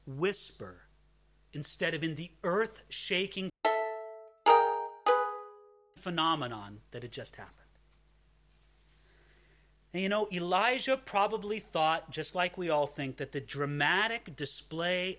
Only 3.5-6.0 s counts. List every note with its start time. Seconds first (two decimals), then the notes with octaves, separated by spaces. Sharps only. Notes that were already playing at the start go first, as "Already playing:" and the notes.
3.65 A4 E5
4.46 G#4 A#4 D#5 G5
5.06 G#4 B4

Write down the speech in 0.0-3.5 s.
whisper instead of in the earth shaking